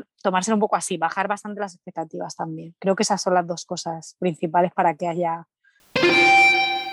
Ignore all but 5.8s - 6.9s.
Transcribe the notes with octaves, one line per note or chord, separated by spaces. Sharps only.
C5
F4
G5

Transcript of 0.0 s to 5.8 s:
tomárselo un poco así, bajar bastante las expectativas también. Creo que esas son las dos cosas principales para que haya